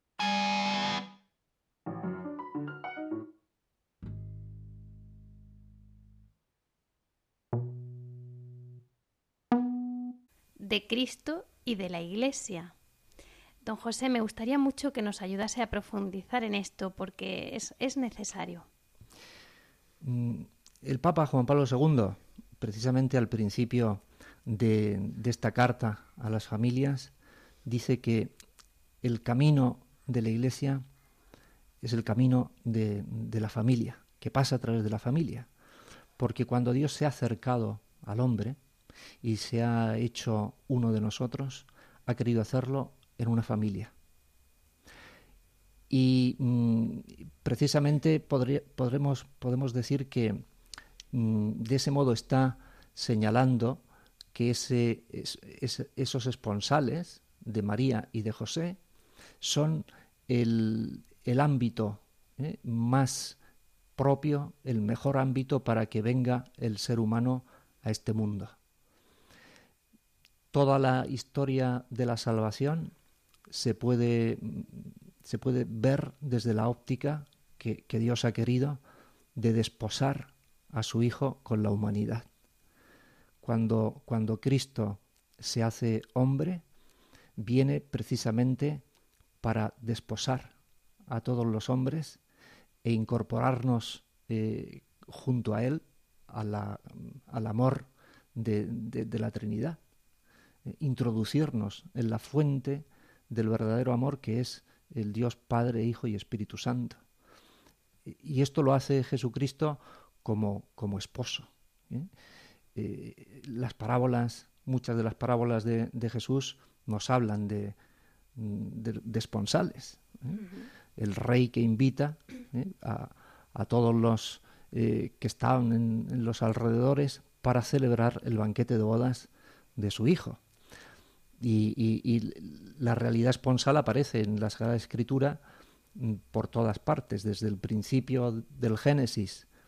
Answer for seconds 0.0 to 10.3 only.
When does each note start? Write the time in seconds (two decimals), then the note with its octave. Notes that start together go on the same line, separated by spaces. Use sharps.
0.20 G3 B3 G#5
1.86 A1
2.03 F#2
2.24 D4
2.39 B5
2.55 D3
2.68 F6
2.84 F#5
2.97 D#4
3.11 A2
4.02 G#1 G#3
7.53 B2
9.52 B3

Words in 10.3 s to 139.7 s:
de Cristo y de la Iglesia, Don José, me gustaría mucho que nos ayudase a profundizar en esto porque es, es necesario. Mm, el Papa Juan Pablo II, precisamente al principio de, esta carta a las familias, dice que el camino de la Iglesia es el camino de, la familia, que pasa a través de la familia. Porque cuando Dios se ha acercado al hombre y se ha hecho uno de nosotros, ha querido hacerlo en una familia. Y mm, precisamente podemos decir que mm, de ese modo está señalando que ese, esos esponsales de María y de José son el, el ámbito ¿eh? más propio, el mejor ámbito para que venga el ser humano a este mundo. Toda la historia de la salvación se puede, se puede ver desde la óptica que, que Dios ha querido de desposar a su Hijo con la humanidad. Cuando, cuando Cristo se hace hombre, viene precisamente para desposar a todos los hombres e incorporarnos eh, junto a Él a la, al amor de, de, la Trinidad, eh, introducirnos en la fuente del verdadero amor que es el Dios Padre, Hijo y Espíritu Santo. Y esto lo hace Jesucristo como, como esposo. ¿eh? las parábolas, muchas de las parábolas de, de Jesús nos hablan de, de, esponsales. ¿eh? El rey que invita ¿eh? a, a, todos los eh, que estaban en, los alrededores para celebrar el banquete de bodas de su hijo. Y, y, la realidad esponsal aparece en la Sagrada Escritura mm, por todas partes, desde el principio del Génesis,